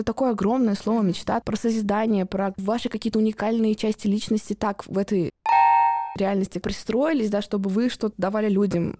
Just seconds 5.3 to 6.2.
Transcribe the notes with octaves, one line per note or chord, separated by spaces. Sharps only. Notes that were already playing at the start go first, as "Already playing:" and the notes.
G5 A5 A#5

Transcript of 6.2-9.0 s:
реальности пристроились, да, чтобы вы что-то давали людям.